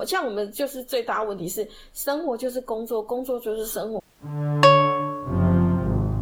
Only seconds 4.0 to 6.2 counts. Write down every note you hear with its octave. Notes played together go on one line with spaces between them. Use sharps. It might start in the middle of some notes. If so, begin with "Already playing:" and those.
D3
C#5
F#1 C3 F3
G#1